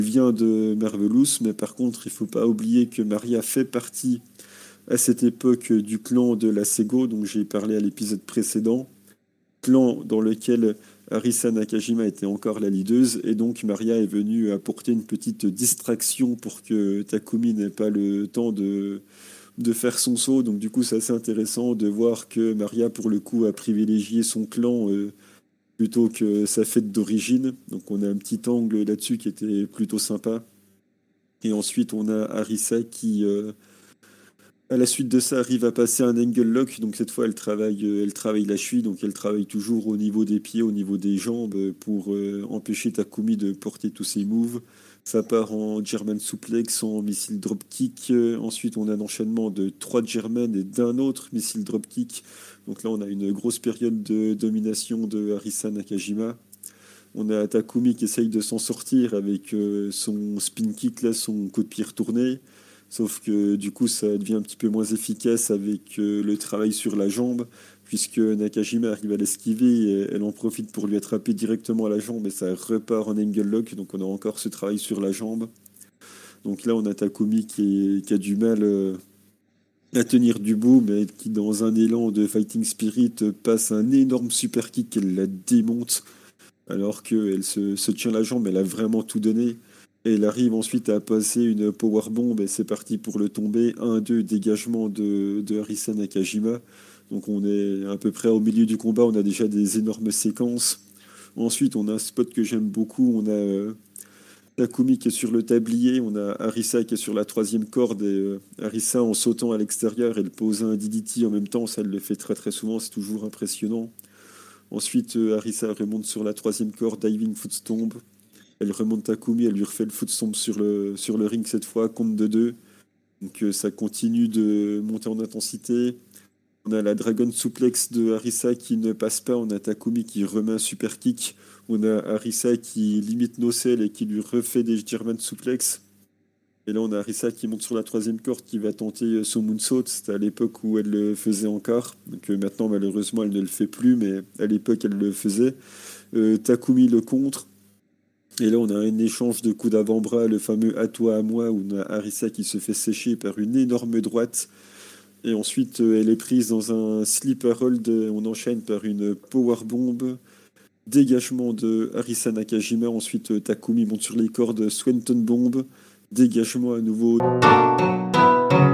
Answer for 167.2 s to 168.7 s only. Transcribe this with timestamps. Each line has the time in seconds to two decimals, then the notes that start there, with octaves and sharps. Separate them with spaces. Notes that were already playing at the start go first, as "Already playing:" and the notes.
Already playing: B2 F3
167.42 A#3 D4 F#4 A4
167.78 F#3
168.14 B3 E4
168.50 C#3 F#3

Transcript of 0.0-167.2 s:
vient de Marvelous, mais par contre, il ne faut pas oublier que Maria fait partie à cette époque du clan de la Sego, dont j'ai parlé à l'épisode précédent. Clan dans lequel Arisa Nakajima était encore la leaduse, et donc Maria est venue apporter une petite distraction pour que Takumi n'ait pas le temps de, de faire son saut. Donc du coup, c'est assez intéressant de voir que Maria, pour le coup, a privilégié son clan. Euh, plutôt que sa fête d'origine. Donc on a un petit angle là-dessus qui était plutôt sympa. Et ensuite on a Arisa qui, euh, à la suite de ça, arrive à passer un angle lock. Donc cette fois elle travaille, euh, elle travaille la cheville, donc elle travaille toujours au niveau des pieds, au niveau des jambes pour euh, empêcher Takumi de porter tous ses moves. Ça part en German suplex, en missile dropkick. Ensuite, on a un enchaînement de trois German et d'un autre missile dropkick. Donc là, on a une grosse période de domination de Harisa Nakajima. On a Takumi qui essaye de s'en sortir avec euh, son spin kick, son coup de pied retourné. Sauf que du coup, ça devient un petit peu moins efficace avec euh, le travail sur la jambe puisque Nakajima arrive à l'esquiver elle en profite pour lui attraper directement à la jambe et ça repart en angle lock, donc on a encore ce travail sur la jambe. Donc là, on a Takumi qui, a du mal euh, à tenir du bout, mais qui, dans un élan de fighting spirit, passe un énorme super kick, elle la démonte, alors qu'elle se, se tient la jambe, elle a vraiment tout donné. Et elle arrive ensuite à passer une power bomb et c'est parti pour le tomber. 1-2 dégagement de, de Nakajima. Donc on est à peu près au milieu du combat, on a déjà des énormes séquences. Ensuite, on a un spot que j'aime beaucoup, on a euh, Takumi qui est sur le tablier, on a Arisa qui est sur la troisième corde, et euh, en sautant à l'extérieur, elle pose un DDT en même temps, ça elle le fait très très souvent, c'est toujours impressionnant. Ensuite, euh, remonte sur la troisième corde, diving footstomp. Elle remonte Takumi, elle lui refait le footstomp sur le, sur le ring cette fois, compte de deux. Donc ça continue de monter en intensité. On a la Dragon Suplex de Harissa qui ne passe pas. On a Takumi qui remet un super kick. On a Harissa qui limite Nocel et qui lui refait des German Suplex. Et là, on a Harissa qui monte sur la troisième corde qui va tenter son moonsault. C'était à l'époque où elle le faisait encore. Donc euh, maintenant, malheureusement, elle ne le fait plus, mais à l'époque, elle le faisait. Euh, Takumi le contre. Et là, on a un échange de coups d'avant-bras, le fameux à toi à moi, où on a Harissa qui se fait sécher par une énorme droite et ensuite, euh, elle est prise dans un sleeper hold. On enchaîne par une power bomb. Dégagement de Harisa Nakajima. Ensuite, euh, Takumi monte sur les cordes. Swenton bomb. Dégagement à nouveau